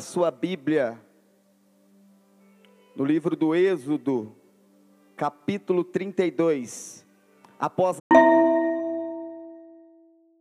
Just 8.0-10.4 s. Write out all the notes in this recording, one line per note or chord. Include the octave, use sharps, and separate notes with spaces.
E4 E5